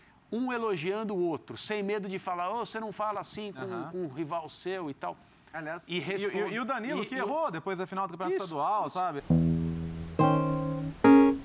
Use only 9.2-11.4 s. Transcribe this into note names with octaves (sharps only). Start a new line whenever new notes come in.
E2
D#3 C#4 C5 G5
C#4 G#4 A#4